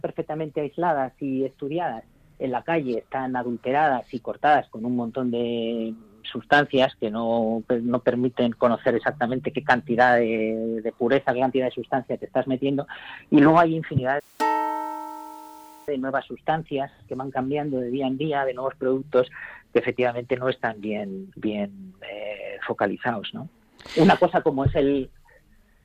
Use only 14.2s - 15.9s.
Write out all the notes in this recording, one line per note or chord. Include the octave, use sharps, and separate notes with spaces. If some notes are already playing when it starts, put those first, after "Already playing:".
D#4 A4